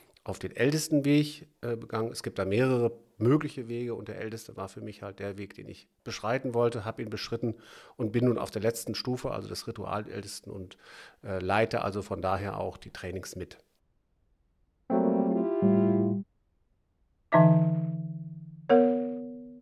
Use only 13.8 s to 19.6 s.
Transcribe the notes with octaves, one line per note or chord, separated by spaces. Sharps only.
F#3 G3 A3 A#3 C4
E4 F4 G4
A2 G3
D3 E3 D#4 D#5 E5 D6
B3 A#4 C#5